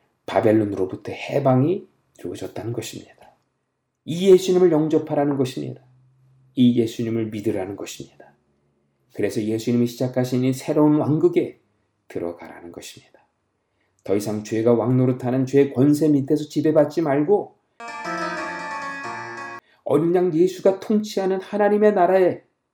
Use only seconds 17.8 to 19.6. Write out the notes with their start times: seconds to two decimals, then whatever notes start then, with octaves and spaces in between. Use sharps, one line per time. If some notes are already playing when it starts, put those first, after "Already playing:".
Already playing: A#3
17.88 D4
18.05 F3 E4
18.18 E4
18.22 D#4
18.37 C#4 D4
18.59 D4
18.71 C#4
18.82 C#4
19.04 A#2 D4
19.37 C#4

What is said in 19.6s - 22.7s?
어린 양 예수가 통치하는 하나님의 나라에